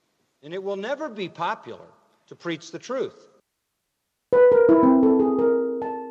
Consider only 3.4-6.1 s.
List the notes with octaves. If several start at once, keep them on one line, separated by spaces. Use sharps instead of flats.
B4
A#4
E4
C4
A4
G#4
A#4
A5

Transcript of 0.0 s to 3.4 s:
And it will never be popular to preach the truth.